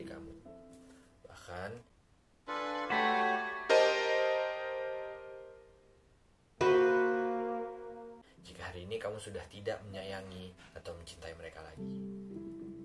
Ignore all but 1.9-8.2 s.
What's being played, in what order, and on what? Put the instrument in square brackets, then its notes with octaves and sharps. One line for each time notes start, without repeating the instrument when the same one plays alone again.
[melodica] D4 F4 A4 [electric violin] B4 G#5
[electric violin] A3 [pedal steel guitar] F#4 B5 [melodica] G4 C#5
[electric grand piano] G4 A#4 C5 D#5 A5
[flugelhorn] A#3 [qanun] F#4 B4 C5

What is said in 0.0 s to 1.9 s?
kamu. Bahkan